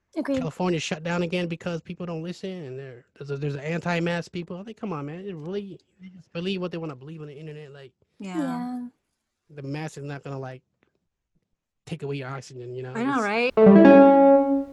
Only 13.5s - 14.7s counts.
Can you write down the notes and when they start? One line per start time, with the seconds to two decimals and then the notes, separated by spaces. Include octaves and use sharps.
13.57 A3
13.66 G3
13.76 E4
13.85 C#4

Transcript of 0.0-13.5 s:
Agreed. California shut down again because people don't listen, and there there's a, there's an anti-mask people. I think come on, man, they really they just believe what they want to believe on the internet. Like Yeah. Yeah. the mask is not gonna like take away your oxygen. You know, I know, It's- right?